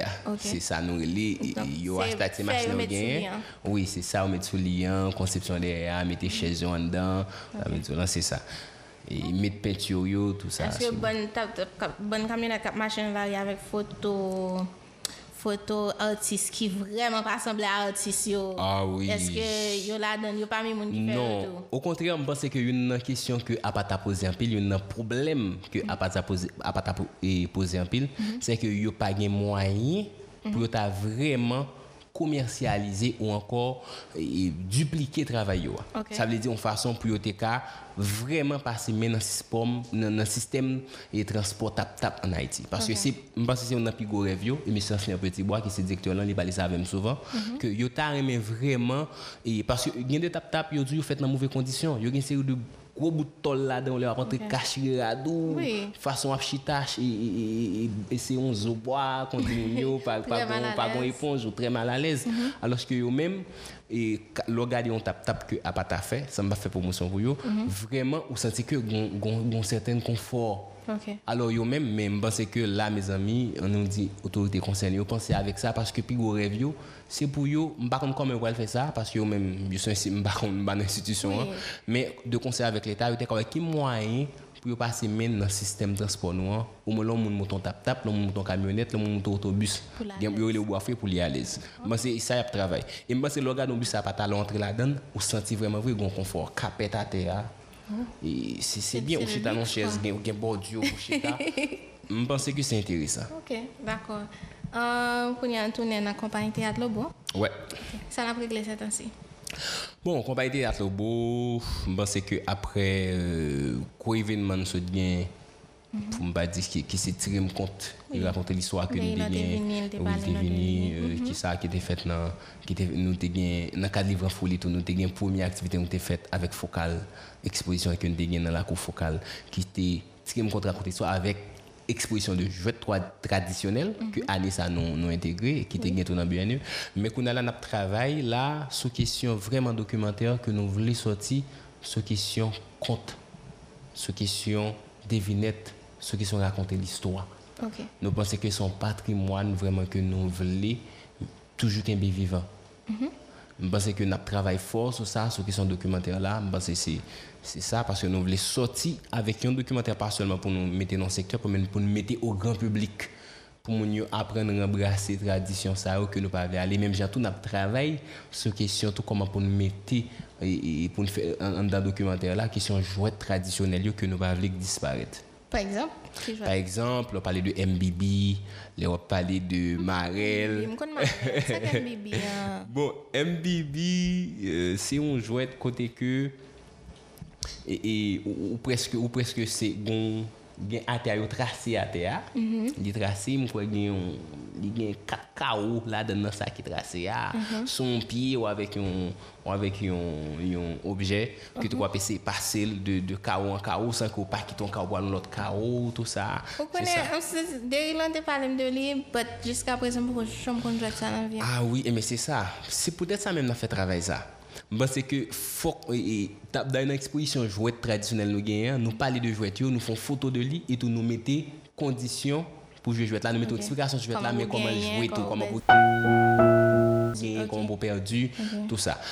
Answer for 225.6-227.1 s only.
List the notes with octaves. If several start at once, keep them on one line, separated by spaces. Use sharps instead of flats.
A#2 F#5 F#6
A#2
A#2 E5 E6
A#2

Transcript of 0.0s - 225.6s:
hein. Ok. C'est ça, nous les yo acheté faire machine yo au mettre sous gain. lien. Oui, c'est ça, on met sous lien, conception derrière, mettez chaises en dedans, là, c'est ça. Et mettre peinture tout ça. Est-ce que bonne bonne cap machine varie avec photo? Photo artiste qui vraiment pas semblé à artiste yo? Ah oui. Est-ce que yo la donne yo pas mis moun qui fait Non, au contraire, je pense que une question que Apata posé en pile, une problème que Apata posé Apata po- et posé en pile, c'est que yo pas de moyen pour ta vraiment commercialiser ou encore eh, dupliquer travail yo. Ça veut dire une façon pour yo te vraiment passer mais dans dans système et transport tap tap en Haïti. Parce que c'est je pense que c'est un plus gros rêve et monsieur Ancien Petit Bois qui c'est directeur là il parle ça avec souvent que yo t'a aimé vraiment. Et parce que a des tap tap yo yo fait dans mauvaises conditions. Yo une série de gros bout de là-dedans, on leur a rentré Ok. caché radou, façon à chitache, et, c'est un zo bois, contre nous, pas, l'aise. éponge, ou très mal à l'aise. Alors que eux-mêmes, et le regarder on tap tap que a pas ta fait, ça m'a fait promotion pour eux, vraiment, on sentit que gon, gon, gon certain confort. OK. Alors, yo même, mais je pense que là, mes amis, on nous dit, autorité concernée, yo pensez avec ça parce que puis rêve, yo, c'est pour yo, ne sais pas comment ils faire ça parce que yo même, yo je ne sais pas une institution, Oui. hein. mais de conseil avec l'État, yo te comme qui moyen pour yo passer même dans le système de transport noir, ou moins l'on monte tap tap, l'on monte camionnette, l'on monte autobus, la Gen- yo le bois fait pour y aller. Moi c'est ça y a travail. Et moi c'est le gars dans bus ça pas talent entrer là-dedans, ou senti vraiment vrai gon confort, capette à terre. Et c'est bien ou chita luxe, chaise, gen gen bordure ou chita. Je pense que c'est intéressant. OK, d'accord. Euh, qu'on y a tourné dans la compagnie théâtre Lobo? Ouais. Ça pas réglé cette temps-ci. Bon, théâtre beau, je pense que après euh, quoi événement se bien pour me pas dire qui qui s'est tiré me compte il raconter l'histoire que nous il a devenu, il avons était parlé, il a devenu devenu. qui ça qui était fait dans qui était nous t'ai gain dans cadre livre en folie tout nous t'ai gain première activité nous t'ai faite avec Focal exposition que nous t'ai gain dans la cour Focal qui était tiré me compte raconter l'histoire avec exposition de tra- traditionnels que année ça nous nous intégré et qui était tout dans BNU mais qu'on a là n'a travail là sur question vraiment documentaire que nous voulons sortir sur question conte sur question devinette sur question raconter l'histoire. Nous pensons que son patrimoine vraiment que nous voulons toujours qu'un vivant. Je pense que nous travaillons fort sur ça, sur question documentaire là. Je pense que c'est ça parce que nous voulons sortir avec un documentaire pas seulement pour nous mettre dans le secteur, nous pour nous mettre au grand public. Pour nous apprendre à embrasser la tradition ça que nous pas aller même gens tout nous travail sur question tout comment pour nous mettre et, et pour nous faire un, un documentaire là question jouets traditionnels que nous pas disparaître. Par exemple, Par exemple, on parlait de MBB, on parlait de Marel. Bibi. hein. Bon, MBB, euh, c'est un jouet de côté que. Et, et ou, ou presque, ou presque c'est gon gen ate a yo trase ate a. Mm -hmm. Di trase mwen kwe gen yon, di gen kat ka ou la den nan sa ki trase a. Mm -hmm. Son pi ou avek yon, ou avek yon, yon obje ki tou mhm. kwape se pase de, de ka ou an ka ou san ki ou pa ki ton ka ou an lot ka ou, tout sa. Ou konen, deri lan te palem de li, but jiska prezen pou kon jom konjak sa nan vya. Ah oui, eme se sa. Se pou det sa menm nan fe travay za. Parce que fok, dans une exposition jouette traditionnelle, nous, gagnons, nous parlons de jouette, nous faisons photo de lit et tout nous mettons conditions pour jouer jouette là, nous mettons explication jouette là, mais comment jouer tout, comment pour